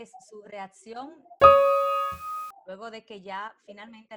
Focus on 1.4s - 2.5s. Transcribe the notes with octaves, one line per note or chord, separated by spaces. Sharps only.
C#5 D#6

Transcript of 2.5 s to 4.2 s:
luego de que ya finalmente